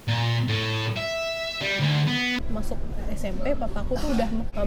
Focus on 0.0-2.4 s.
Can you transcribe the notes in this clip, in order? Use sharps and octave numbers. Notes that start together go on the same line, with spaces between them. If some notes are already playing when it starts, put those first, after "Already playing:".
A#2
A2
E5
G3
D2
B3